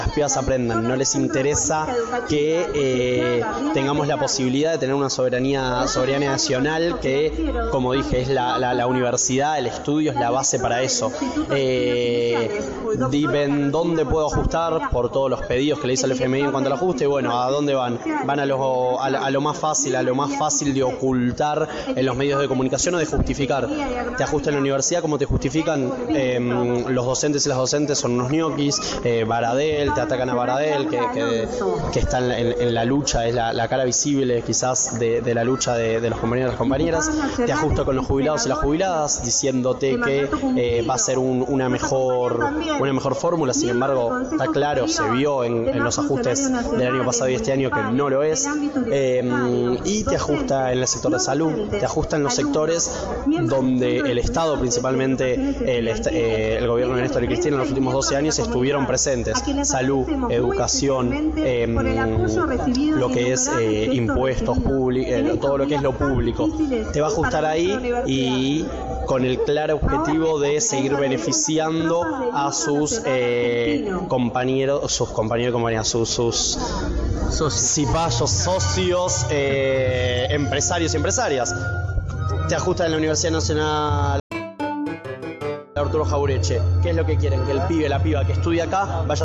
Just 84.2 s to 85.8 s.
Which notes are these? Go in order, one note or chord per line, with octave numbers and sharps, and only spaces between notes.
E4
D4
E3
C3
E3
D3